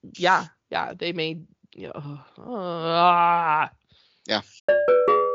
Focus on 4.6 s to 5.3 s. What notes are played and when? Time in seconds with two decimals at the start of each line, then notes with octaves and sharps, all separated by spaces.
4.69 D5
4.88 B4
5.08 G#4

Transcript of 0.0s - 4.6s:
yeah, yeah, they may you know ah. Yeah.